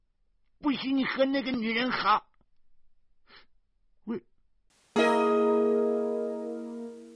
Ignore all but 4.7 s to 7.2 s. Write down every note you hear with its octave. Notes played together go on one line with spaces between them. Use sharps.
A#3 E4 G#4 A#4 D#5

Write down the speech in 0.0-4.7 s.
不许你和那个女人好！”我